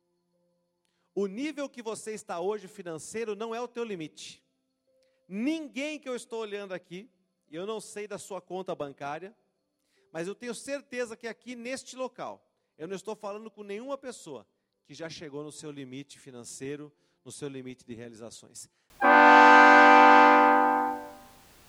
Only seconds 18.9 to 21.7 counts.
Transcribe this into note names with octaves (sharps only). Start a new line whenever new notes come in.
B3 D4 F4 G5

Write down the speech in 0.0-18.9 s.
O nível que você está hoje financeiro não é o teu limite. Ninguém que eu estou olhando aqui, eu não sei da sua conta bancária, mas eu tenho certeza que aqui neste local, eu não estou falando com nenhuma pessoa que já chegou no seu limite financeiro, no seu limite de realizações.